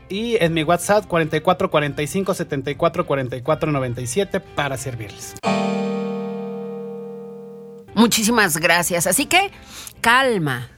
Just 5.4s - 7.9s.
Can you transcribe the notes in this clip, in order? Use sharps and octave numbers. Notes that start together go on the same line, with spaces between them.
D#3 G3 A3 A#3 D#4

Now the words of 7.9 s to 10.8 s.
Muchísimas gracias. Así que calma.